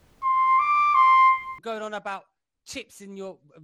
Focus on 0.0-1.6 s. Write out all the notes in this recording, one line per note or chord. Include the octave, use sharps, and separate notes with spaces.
C6
D6
C6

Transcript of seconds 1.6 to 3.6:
going on about chips in your